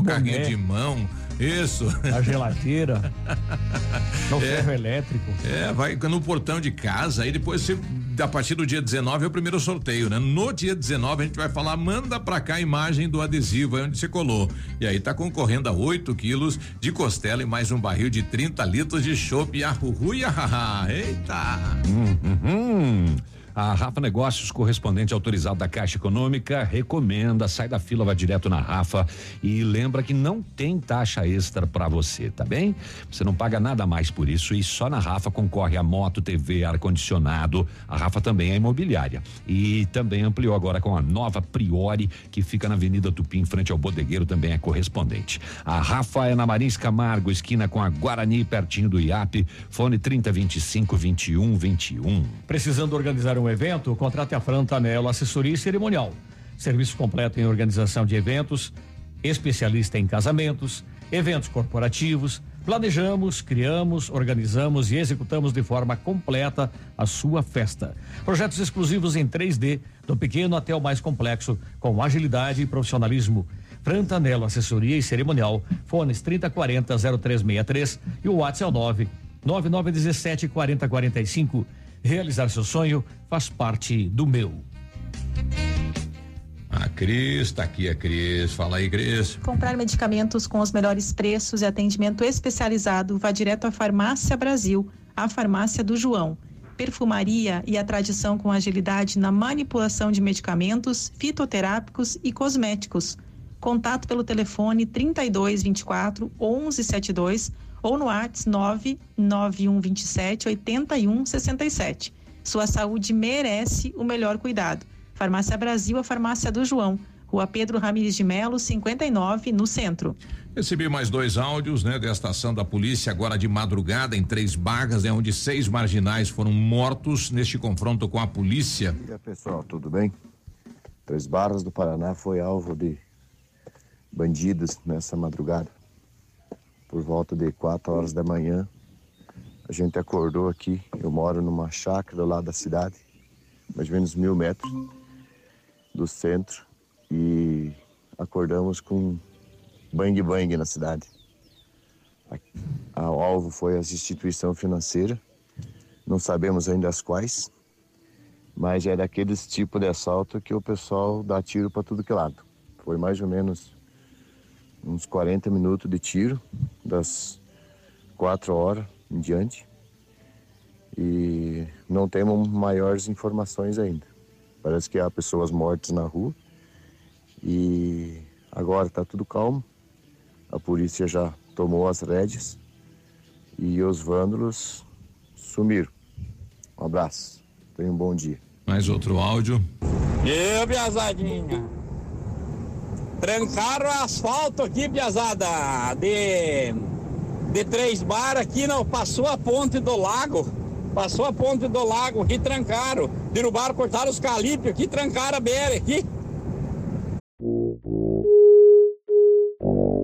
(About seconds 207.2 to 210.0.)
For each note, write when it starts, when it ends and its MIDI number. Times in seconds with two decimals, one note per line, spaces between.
207.41 207.68 34
207.85 208.19 33
208.24 208.86 68
209.09 209.45 68
209.61 210.00 31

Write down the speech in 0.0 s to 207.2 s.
carrinho boné. de mão. Isso. Na geladeira, no É. ferro elétrico. É, vai no portão de casa, aí depois você, a partir do dia 19 é o primeiro sorteio, né? No dia 19 a gente vai falar, manda pra cá a imagem do adesivo aí onde você colou. E aí tá concorrendo a 8 quilos de costela e mais um barril de 30 litros de chopp e e ahaha. Eita! Hum, hum, hum. A Rafa Negócios, correspondente autorizado da Caixa Econômica, recomenda, sai da fila, vai direto na Rafa e lembra que não tem taxa extra para você, tá bem? Você não paga nada mais por isso e só na Rafa concorre a moto, TV, ar condicionado. A Rafa também é imobiliária e também ampliou agora com a nova Priori que fica na Avenida Tupi, em frente ao Bodegueiro, também é correspondente. A Rafa é na Marins Camargo, esquina com a Guarani, pertinho do IAP, fone 3025 21 21. Precisando organizar um evento? Contrate a Frantanelo Assessoria Cerimonial. Serviço completo em organização de eventos, especialista em casamentos, eventos corporativos. Planejamos, criamos, organizamos e executamos de forma completa a sua festa. Projetos exclusivos em 3D, do pequeno até o mais complexo, com agilidade e profissionalismo. Frantanelo Assessoria e Cerimonial, fones 3040 0363 e o WhatsApp é o 9 9917 4045. Realizar seu sonho faz parte do meu. A Cris, tá aqui a Cris. Fala aí, Cris. Comprar medicamentos com os melhores preços e atendimento especializado, vá direto à Farmácia Brasil, a farmácia do João. Perfumaria e a tradição com agilidade na manipulação de medicamentos, fitoterápicos e cosméticos. Contato pelo telefone 3224 1172 ou no WhatsApp 99127 8167. Sua saúde merece o melhor cuidado. Farmácia Brasil, a farmácia do João. Rua Pedro Ramires de Melo, 59, no centro. Recebi mais dois áudios, né, desta ação da polícia agora de madrugada em Três Barras, né, onde seis marginais foram mortos neste confronto com a polícia. Bom dia, pessoal, tudo bem? Três Barras do Paraná foi alvo de bandidos nessa madrugada. Por volta de quatro horas da manhã, a gente acordou aqui. Eu moro numa chácara lá da cidade, mais ou menos mil metros do centro, e acordamos com bang bang na cidade. O alvo foi as instituições financeiras, não sabemos ainda as quais, mas é daqueles tipos de assalto que o pessoal dá tiro para tudo que é lado. Foi mais ou menos uns 40 minutos de tiro, das quatro horas em diante. E não temos maiores informações ainda. Parece que há pessoas mortas na rua. E agora está tudo calmo. A polícia já tomou as rédeas e os vândalos sumiram. Um abraço. Tenha um bom dia. Mais outro áudio. E Piazadinha. Trancaram o asfalto aqui, Piazada. De, de três bar aqui, não. Passou a ponte do lago. Passou a ponte do lago aqui, trancaram. Derrubaram, cortaram os calípios aqui, trancaram a BR aqui.